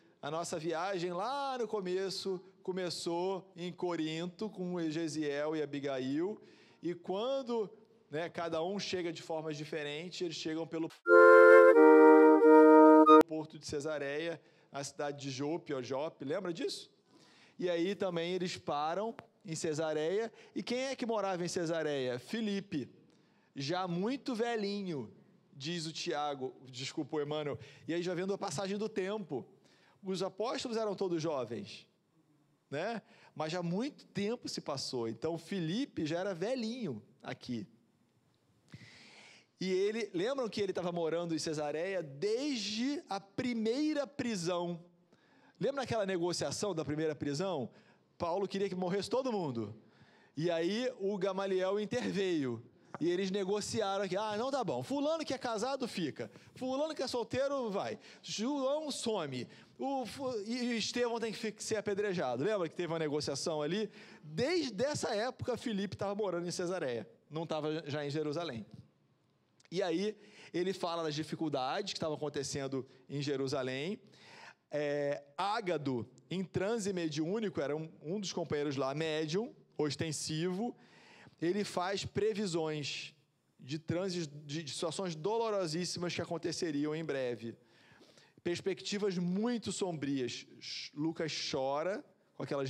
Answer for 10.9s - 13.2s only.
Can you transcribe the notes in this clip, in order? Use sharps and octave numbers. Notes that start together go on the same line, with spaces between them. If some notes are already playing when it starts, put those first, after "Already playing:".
F4 A4 C5 F6
D#4 G4 A#4
D#4 A#4
D#4 A#4 D#6